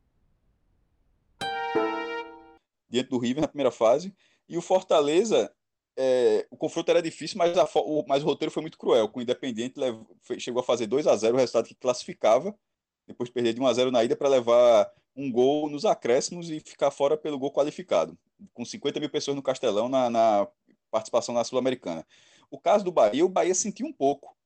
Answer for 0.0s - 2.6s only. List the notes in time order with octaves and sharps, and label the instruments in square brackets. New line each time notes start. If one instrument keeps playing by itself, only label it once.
[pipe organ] A#4 [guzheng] G5
[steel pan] E4 A4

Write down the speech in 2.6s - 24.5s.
diante do River na primeira fase, e o Fortaleza, é, o confronto era difícil, mas, a, o, mas o roteiro foi muito cruel, com o Independente chegou a fazer 2 a 0 o resultado que classificava, depois de perder de 1 a 0 na ida para levar um gol nos acréscimos e ficar fora pelo gol qualificado com 50 mil pessoas no Castelão na, na participação na Sul-Americana. O caso do Bahia, o Bahia sentiu um pouco.